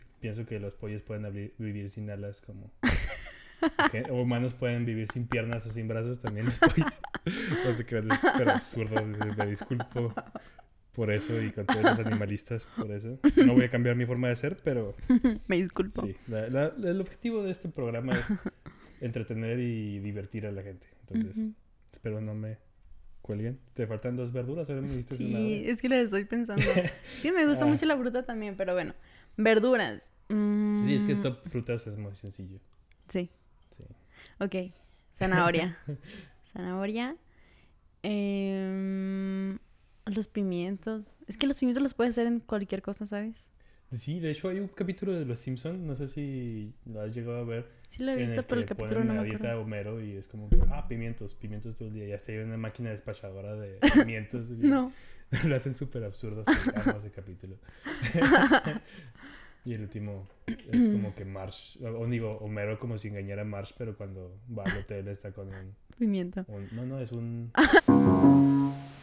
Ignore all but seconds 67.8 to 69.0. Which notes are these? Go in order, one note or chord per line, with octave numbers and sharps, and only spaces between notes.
C#2
F#2
C#3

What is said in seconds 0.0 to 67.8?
Pienso que los pollos pueden abrir- vivir sin alas como... o humanos pueden vivir sin piernas o sin brazos, también los pollos. no sé qué, es pero absurdo. Me disculpo por eso y con todos los animalistas por eso. No voy a cambiar mi forma de ser, pero Me disculpo. sí. la- la- el objetivo de este programa es entretener y divertir a la gente. Entonces, espero no me cuelguen. Te faltan dos verduras, ahora dijiste Sí, es que les estoy pensando. Sí, me gusta Ah. mucho la fruta también, pero bueno. Verduras. Mm, Sí, es que top frutas es muy sencillo. Sí, Sí. ok. Zanahoria. Zanahoria. Em, los pimientos. Es que los pimientos los puedes hacer en cualquier cosa, ¿sabes? Sí, de hecho hay un capítulo de Los Simpsons, no sé si lo has llegado a ver, Sí lo he visto, el pero el capítulo no dieta a Homero y es como que, ah, pimientos, pimientos todo el día. Y hasta hay una máquina despachadora de pimientos. No. Lo hacen súper absurdo, ese capítulo. Y el último es como que Marsh, o digo, Homero como si engañara a Marsh, pero cuando va al hotel está con un, Pimiento. un- no, no, es un,